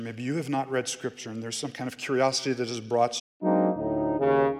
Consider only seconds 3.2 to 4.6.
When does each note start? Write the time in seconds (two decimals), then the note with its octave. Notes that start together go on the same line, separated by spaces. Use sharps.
3.42 F#3 G#3 A#3 C4 D4 D#4
3.77 D2 A2 D#4
4.20 D#2 C#3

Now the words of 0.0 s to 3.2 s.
Maybe you have not read Scripture, and there's some kind of curiosity that has brought